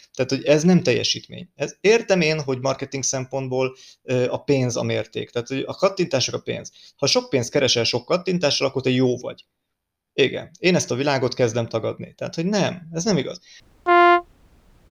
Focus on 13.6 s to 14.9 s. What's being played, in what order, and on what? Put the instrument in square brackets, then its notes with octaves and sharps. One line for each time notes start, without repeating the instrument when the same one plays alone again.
[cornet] F4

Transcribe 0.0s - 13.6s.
Tehát, hogy ez nem teljesítmény. Ez, értem én, hogy marketing szempontból a pénz a mérték. Tehát, hogy a kattintások a pénz. Ha sok pénzt keresel sok kattintással, akkor te jó vagy. Igen, én ezt a világot kezdem tagadni. Tehát, hogy nem, ez nem igaz.